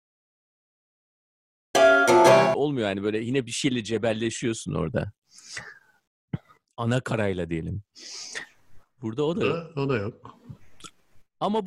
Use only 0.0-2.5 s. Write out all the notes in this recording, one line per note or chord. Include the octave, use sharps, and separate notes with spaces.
C#4 G4 F5
C3 F3 F#3
E2 C3 E3 G3 C#5